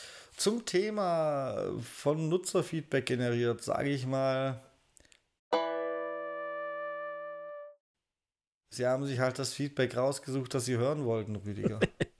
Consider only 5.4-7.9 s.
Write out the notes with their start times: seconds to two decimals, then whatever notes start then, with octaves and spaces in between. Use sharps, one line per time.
5.53 E3 B4 D5